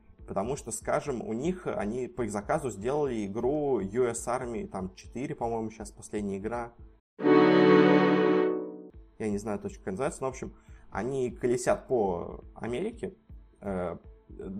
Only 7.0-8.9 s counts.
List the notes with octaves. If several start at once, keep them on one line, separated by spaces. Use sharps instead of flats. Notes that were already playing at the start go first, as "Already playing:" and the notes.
D3 F#3 B3 D#4 F#4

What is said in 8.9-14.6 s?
Я не знаю точно, как называется. Но, в общем, они колесят по Америке, э,